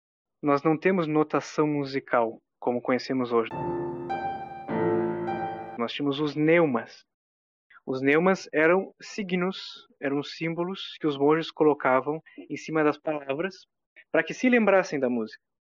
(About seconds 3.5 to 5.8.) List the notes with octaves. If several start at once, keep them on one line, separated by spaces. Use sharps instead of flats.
D2 C3 F3 A5
G5
A1 A2 F3 A3
G5